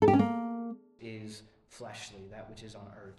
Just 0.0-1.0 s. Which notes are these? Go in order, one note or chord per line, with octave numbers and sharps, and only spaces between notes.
A4
G4
C#4
A#3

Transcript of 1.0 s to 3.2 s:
is fleshly, that which is on earth.